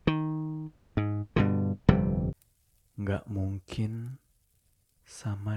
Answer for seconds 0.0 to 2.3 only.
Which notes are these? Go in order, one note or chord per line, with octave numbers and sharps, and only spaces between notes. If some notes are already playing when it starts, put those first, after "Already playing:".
D#3
G#2
G2 B2 D3
G1 F2 C3 G3